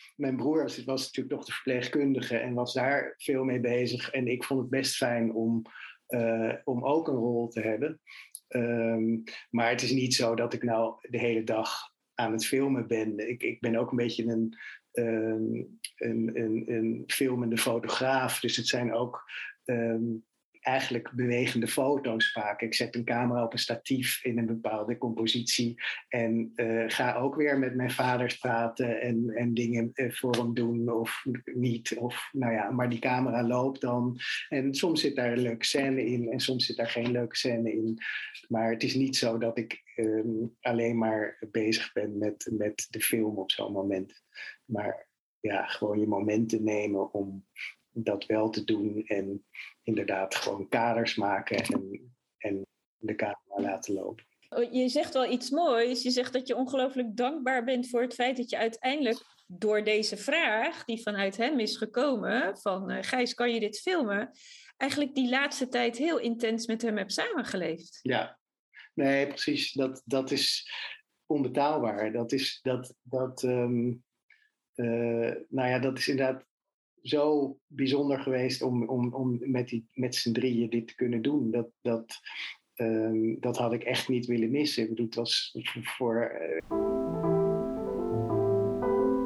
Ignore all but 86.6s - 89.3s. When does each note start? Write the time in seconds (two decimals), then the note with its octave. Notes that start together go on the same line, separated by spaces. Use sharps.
86.70 A3 E4 G4
86.88 C4
87.06 E3
87.13 A4
87.23 E3 E4 G4
87.42 A3
87.59 C4
87.76 G3 A4
87.87 B4
87.94 B3 F4 A4
88.11 A2
88.29 A2 E4 G4
88.47 G3
88.64 B3
88.82 A3 G4 B4
88.99 C4